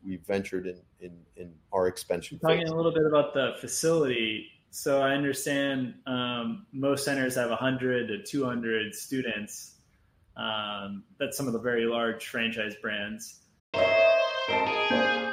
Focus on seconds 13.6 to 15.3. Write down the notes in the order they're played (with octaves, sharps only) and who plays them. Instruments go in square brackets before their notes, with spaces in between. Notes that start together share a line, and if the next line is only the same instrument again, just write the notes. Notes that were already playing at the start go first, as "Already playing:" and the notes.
[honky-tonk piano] A#4 C#5 D#5 [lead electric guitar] C5 [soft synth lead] E5
[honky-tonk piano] A#4 D#5 A5 [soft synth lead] D7
[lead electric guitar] G#4
[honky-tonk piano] A#3 C5 D5 [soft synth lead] G6